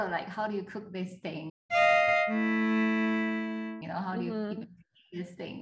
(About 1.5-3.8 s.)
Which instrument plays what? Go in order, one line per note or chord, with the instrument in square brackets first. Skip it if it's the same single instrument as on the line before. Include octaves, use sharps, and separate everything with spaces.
[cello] D#5 F5
A3 E4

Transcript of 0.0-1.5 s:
oh, like how do you cook this thing?